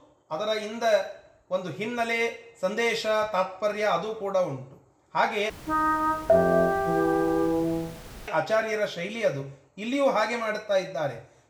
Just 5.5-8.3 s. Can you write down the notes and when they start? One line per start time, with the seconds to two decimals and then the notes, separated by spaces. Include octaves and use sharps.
5.67 D#4
6.30 F2 G4 E5
6.84 E3